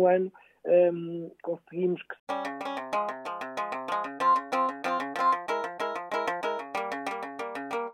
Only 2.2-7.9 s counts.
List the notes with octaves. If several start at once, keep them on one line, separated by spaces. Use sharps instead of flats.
G3 C#4
C#3
G3 C#4
C3
F3 G#3
C3
F3 G#3
C3
F3 G#3
C3
F3 G#3
C#3
F3 C4 F4
C#3
F3 C4 F4
C#3
F3 C4 F4
C#3
F3 C4 F4
F3
G#3 E4 A#4
F3
G#3 E4 A#4
F3
G#3 E4 A#4
F3
G#3 E4 A#4
C#3
G3 A#3
C#3
G3 A#3
C#3
G3 A#3
C#3
G3 A#3